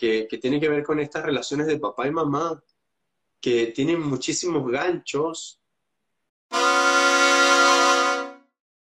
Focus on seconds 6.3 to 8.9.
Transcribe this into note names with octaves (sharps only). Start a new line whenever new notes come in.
B3 C#4 F4